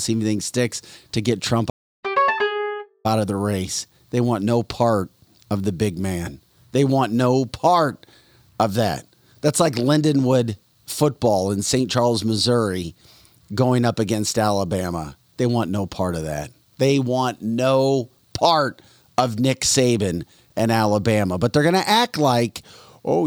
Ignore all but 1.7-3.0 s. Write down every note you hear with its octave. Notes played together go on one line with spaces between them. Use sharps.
G4
C#5
A5
G#4